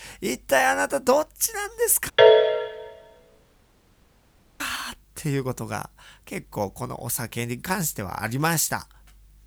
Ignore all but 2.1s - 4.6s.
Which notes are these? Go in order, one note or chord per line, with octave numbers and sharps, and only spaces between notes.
A4 B4 C#5 D#5 E5 A#5